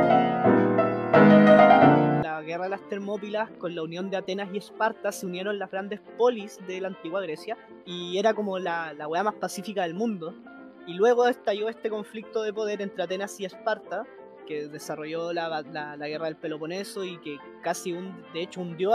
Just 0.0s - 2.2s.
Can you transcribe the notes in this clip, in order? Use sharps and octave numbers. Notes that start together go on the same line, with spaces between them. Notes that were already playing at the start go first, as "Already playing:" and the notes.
Already playing: C#3 F3 A#3 D#5 F5
E5 F#5
A#2 G3 B3 D#4 E5
E5
D#3 G#3 B3 E5
D#5
D#5
D#5 F5
F5 G5
D3 F3 A#3 D4 E5 F#5